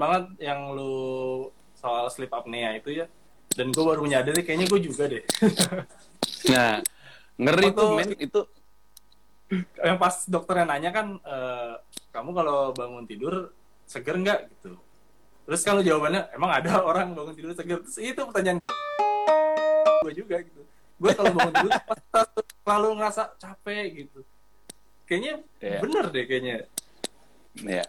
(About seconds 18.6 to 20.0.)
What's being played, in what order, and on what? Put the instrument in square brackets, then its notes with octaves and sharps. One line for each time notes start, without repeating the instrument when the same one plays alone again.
[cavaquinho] D5 D#6
G#4
D#4 D#6
D#5
D#5 D6